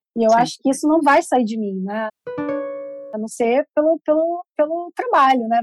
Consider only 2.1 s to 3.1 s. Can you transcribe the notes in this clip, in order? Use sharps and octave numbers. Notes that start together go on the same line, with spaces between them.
B4
D4
C#5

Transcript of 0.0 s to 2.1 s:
E eu Sim. acho que isso não vai sair de mim, né?